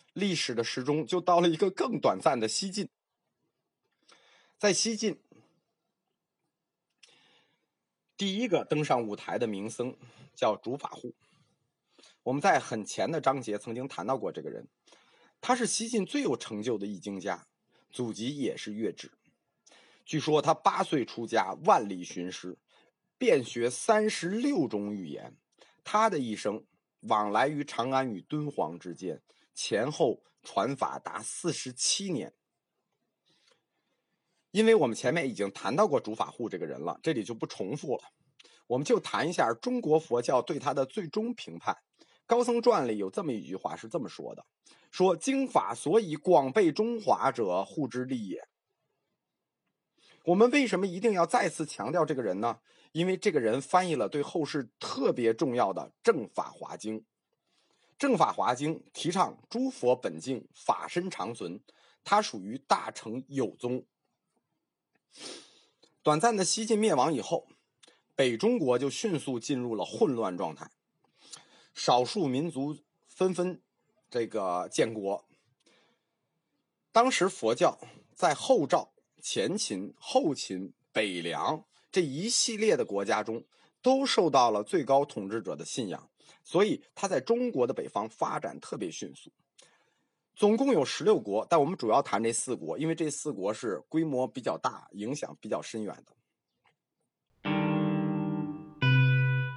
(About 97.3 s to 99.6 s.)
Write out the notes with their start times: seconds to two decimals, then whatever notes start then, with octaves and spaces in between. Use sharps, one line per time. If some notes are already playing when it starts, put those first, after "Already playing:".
97.45 G2 D3 D#3
98.82 C3 B4